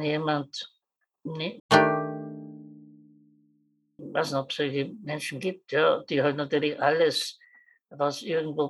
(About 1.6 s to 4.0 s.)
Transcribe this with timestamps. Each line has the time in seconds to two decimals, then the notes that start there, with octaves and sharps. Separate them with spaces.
1.71 D#3 A3 D4 G4